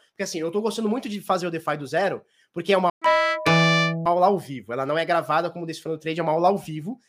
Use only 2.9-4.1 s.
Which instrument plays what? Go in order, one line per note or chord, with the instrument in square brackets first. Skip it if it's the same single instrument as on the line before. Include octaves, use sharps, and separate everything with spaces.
[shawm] E4 [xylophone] D#5 B5
[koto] E3 [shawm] D5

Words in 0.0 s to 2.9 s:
Porque assim, eu tô gostando muito de fazer o DeFi do zero, porque é uma